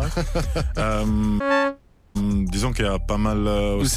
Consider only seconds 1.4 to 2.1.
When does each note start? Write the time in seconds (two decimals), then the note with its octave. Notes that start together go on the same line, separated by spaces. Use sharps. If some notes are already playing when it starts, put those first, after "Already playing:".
Already playing: C#4
1.50 A5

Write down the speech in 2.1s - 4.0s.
disons qu'il y a pas mal euh, Ou aussi...